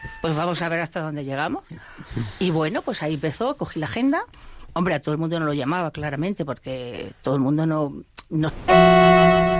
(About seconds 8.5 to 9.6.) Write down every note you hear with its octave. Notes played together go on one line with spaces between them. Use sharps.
F3 F#4 E5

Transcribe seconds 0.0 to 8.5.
pues vamos a ver hasta dónde llegamos. Y bueno, pues ahí empezó, cogí la agenda. Hombre, a todo el mundo no lo llamaba, claramente, porque todo el mundo no, no